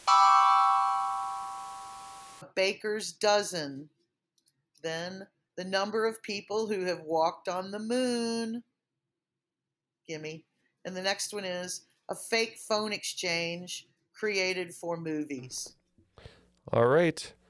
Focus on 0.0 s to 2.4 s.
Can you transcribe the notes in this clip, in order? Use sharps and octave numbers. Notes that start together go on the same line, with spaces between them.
G5 B5 C#6 D6 E6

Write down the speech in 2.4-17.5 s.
baker's dozen. Then the number of people who have walked on the moon. Gimme. And the next one is a fake phone exchange created for movies. All right.